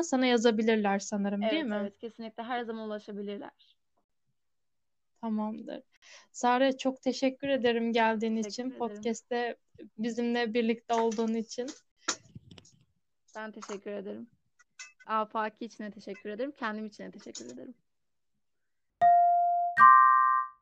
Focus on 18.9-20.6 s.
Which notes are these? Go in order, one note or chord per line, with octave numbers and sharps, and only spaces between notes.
F5
C6 D6 G6 A#6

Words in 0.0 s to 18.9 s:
sana yazabilirler sanırım, değil Evet mi? evet kesinlikle her zaman ulaşabilirler. Tamamdır. Sare çok teşekkür ederim geldiğin Teşekkür için, ederim. podcast'te bizimle birlikte olduğun için. Ben teşekkür ederim. Afaki için de teşekkür ederim. Kendim için de teşekkür ederim.